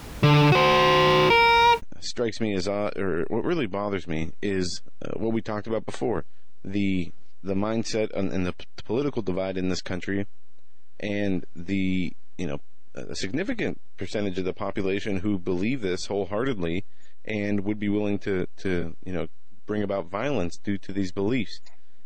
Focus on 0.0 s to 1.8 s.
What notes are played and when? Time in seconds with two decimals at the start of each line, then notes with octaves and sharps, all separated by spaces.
0.23 D3
0.52 F#4 C5
1.30 A#4